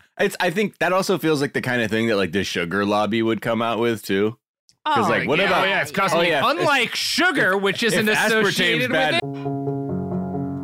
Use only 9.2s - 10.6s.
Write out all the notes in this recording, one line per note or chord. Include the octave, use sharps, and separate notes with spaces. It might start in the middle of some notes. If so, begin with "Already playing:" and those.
C#3
C#3
C#3
F#2
F#2
C#3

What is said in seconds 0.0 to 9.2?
it's. I think that also feels like the kind of thing that like the sugar lobby would come out with too. Because like, what yeah, about? oh, yeah, it's causing oh, yeah, if- unlike sugar, which isn't if associated bad, with